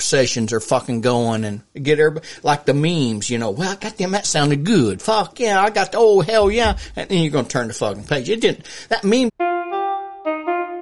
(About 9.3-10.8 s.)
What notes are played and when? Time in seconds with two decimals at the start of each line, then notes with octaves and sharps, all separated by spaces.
9.40 F4
9.72 G4
10.26 D#4
10.47 F4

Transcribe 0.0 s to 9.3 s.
sessions are fucking going and get everybody, like the memes, you know, well, goddamn, that sounded good. Fuck yeah, I got the, oh hell yeah. And then you're going to turn the fucking page. It didn't, that meme